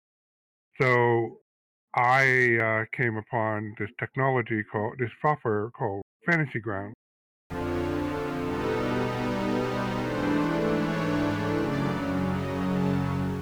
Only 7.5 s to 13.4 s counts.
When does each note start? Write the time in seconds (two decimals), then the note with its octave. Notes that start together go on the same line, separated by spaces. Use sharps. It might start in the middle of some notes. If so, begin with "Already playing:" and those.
Already playing: F2 D3 F3
7.64 C#5
8.03 A4
8.42 B2 G3 B3 D#4 A4
9.21 A4
9.59 C5
9.99 G#2 E3 A3 D4 C5
10.77 C#5
11.55 F#2 C#3 F#3 D5
12.34 D#5
12.72 A5